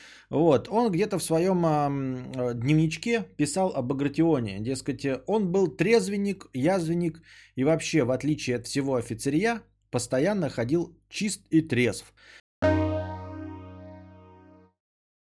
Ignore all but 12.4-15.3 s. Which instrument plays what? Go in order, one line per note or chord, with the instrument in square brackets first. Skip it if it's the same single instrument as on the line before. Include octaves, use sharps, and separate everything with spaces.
[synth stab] F#2 D#4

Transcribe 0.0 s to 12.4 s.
Вот, он где-то в своем э, дневничке писал о Багратионе. Дескать, он был трезвенник, язвенник и вообще, в отличие от всего офицерия, постоянно ходил чист и трезв.